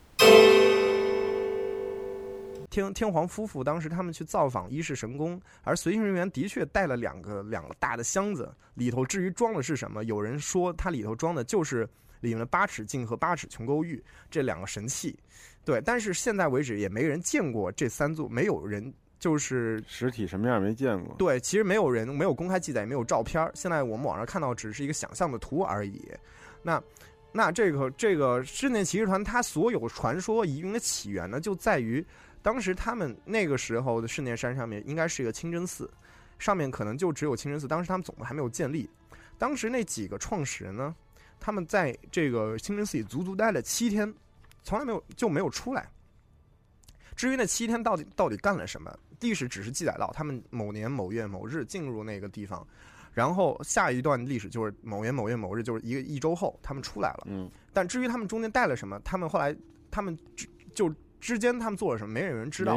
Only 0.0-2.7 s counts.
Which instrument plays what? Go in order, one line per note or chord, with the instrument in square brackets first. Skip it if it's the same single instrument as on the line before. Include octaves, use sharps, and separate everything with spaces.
[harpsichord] G2 B2 A3 C5 C6 D#6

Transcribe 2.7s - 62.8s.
天天皇夫妇当时他们去造访伊势神宫，而随行人员的确带了两个两个大的箱子，里头至于装的是什么，有人说它里头装的就是里面的八尺镜和八尺琼勾玉这两个神器。对，但是现在为止也没人见过这三座，没有人就是实体什么样没见过。对，其实没有人没有公开记载，也没有照片。现在我们网上看到只是一个想象的图而已。那。那这个这个室内骑士团，它所有传说疑云的起源呢，就在于当时他们那个时候的圣殿山上面应该是一个清真寺，上面可能就只有清真寺。当时他们总部还没有建立，当时那几个创始人呢，他们在这个清真寺里足足待了七天，从来没有就没有出来。至于那七天到底到底干了什么，历史只是记载到他们某年某月某日进入那个地方。然后下一段历史就是某年某月某日，就是一个一周后，他们出来了。嗯，但至于他们中间带了什么，他们后来他们就就之间他们做了什么，没有人知道。